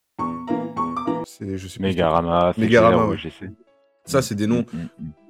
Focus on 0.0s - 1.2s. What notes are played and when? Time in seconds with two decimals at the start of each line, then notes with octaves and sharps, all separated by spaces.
0.19 E2 C#6
0.47 E3 A#3 A#5
0.76 E2 C#6
0.96 D6
1.05 E3 A#3 A#5